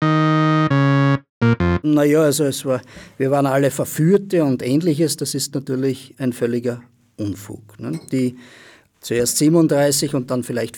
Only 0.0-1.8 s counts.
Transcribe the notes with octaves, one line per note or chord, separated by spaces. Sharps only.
D#3
C#3
A#2
F2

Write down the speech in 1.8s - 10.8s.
naja, also es war, wir waren alle Verführte und ähnliches, das ist natürlich ein völliger Unfug. Ne? Die zuerst 37 und dann vielleicht